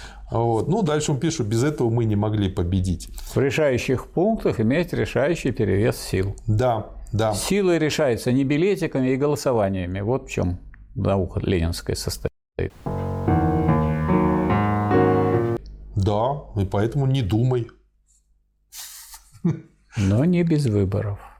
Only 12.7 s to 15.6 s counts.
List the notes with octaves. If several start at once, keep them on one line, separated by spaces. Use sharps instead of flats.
F#1
E2 D#3
D#2
D#3 F#3
G#2
D#3 A#3 C#4 F#4
A#2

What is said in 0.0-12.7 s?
Вот. Ну, дальше он пишет, без этого мы не могли победить. В решающих пунктах иметь решающий перевес сил. Да, да. Сила решается не билетиками и голосованиями. Вот в чем наука ленинская состоит.